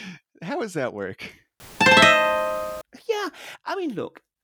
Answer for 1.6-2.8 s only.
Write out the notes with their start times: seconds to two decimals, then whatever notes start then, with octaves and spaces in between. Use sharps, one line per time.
1.80 A5
1.86 C5
1.91 A5
1.97 E5
2.02 D#5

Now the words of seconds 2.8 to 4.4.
Yeah, I mean, look,